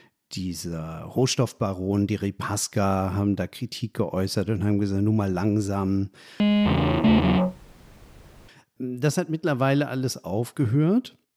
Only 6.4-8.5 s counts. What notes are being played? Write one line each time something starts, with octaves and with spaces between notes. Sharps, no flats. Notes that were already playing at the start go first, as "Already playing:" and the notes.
Already playing: G#3
E2 C#3
E2 C#3 A3
F#3